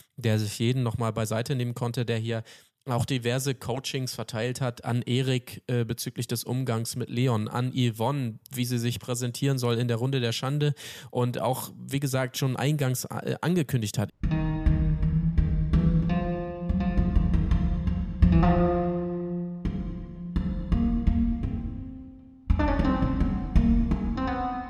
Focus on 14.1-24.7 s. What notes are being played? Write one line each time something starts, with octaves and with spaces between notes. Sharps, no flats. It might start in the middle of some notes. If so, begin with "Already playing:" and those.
E3
D#3
D#3
E3
D#3
E3
F#3
F3
F#3
F3
F3
E3
D#3
F3
F3
F3
E3
F3
F3
F3
A#3
A#3
C4
C#4
D4
C#4
C#4
C4
C#4
B3
A#3
C#4
C4
B3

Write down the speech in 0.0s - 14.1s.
der sich jeden nochmal beiseite nehmen konnte, der hier auch diverse Coachings verteilt hat an Erik äh, bezüglich des Umgangs mit Leon, an Yvonne, wie sie sich präsentieren soll in der Runde der Schande und auch, wie gesagt, schon eingangs äh, angekündigt hat.